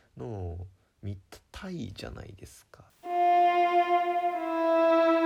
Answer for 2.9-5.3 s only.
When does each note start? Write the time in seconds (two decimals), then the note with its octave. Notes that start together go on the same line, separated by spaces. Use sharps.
3.08 F4
4.37 E4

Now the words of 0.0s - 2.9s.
のを見たいじゃないですか。